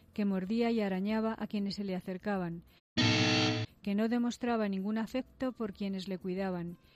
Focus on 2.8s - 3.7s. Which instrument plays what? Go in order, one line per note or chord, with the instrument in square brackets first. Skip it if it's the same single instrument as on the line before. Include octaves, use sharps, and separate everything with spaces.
[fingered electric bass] A2 B3 [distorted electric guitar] D#4 A4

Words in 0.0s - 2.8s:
que mordía y arañaba a quienes se le acercaban,